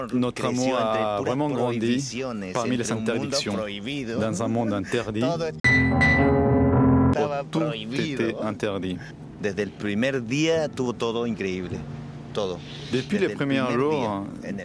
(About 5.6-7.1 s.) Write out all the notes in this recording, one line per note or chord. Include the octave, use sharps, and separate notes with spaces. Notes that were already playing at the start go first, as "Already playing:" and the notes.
F1 B6
D#2
B6
C#3
F1
F1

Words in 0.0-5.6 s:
notre amour, a vraiment grandi parmi les interdictions. Dans un monde interdit,